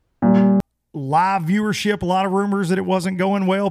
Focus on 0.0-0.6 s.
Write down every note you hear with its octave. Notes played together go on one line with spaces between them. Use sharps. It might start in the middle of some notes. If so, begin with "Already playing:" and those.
A#2 G3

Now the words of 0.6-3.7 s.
live viewership, a lot of rumors that it wasn't going well.